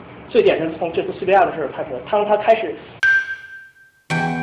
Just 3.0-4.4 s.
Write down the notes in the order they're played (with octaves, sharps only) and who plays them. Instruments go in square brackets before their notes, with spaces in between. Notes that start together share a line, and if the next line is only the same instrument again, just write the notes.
[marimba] G6
[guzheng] E2 G5